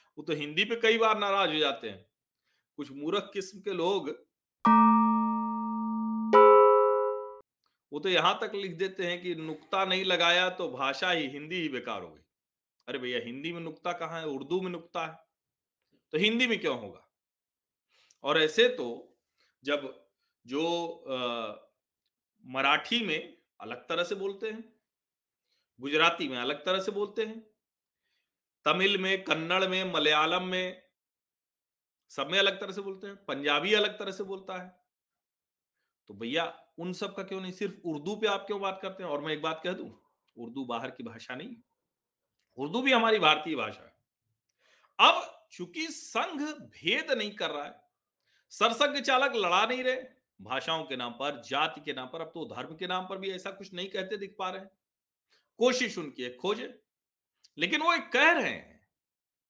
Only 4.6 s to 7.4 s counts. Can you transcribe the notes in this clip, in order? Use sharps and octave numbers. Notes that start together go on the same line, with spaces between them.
A3 A#5 D6
G#4 C5 B5 E6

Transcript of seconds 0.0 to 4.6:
वो तो हिंदी पे कई बार नाराज़ हो जाते हैं। कुछ मूर्ख किस्म के लोग,